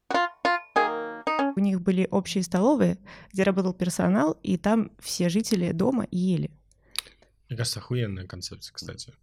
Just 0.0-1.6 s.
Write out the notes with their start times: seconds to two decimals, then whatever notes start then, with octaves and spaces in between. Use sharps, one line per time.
0.10 F#4
0.14 F4
0.45 F4
0.76 D#3 F#3 A#3 G#4
1.27 D#4
1.39 C#4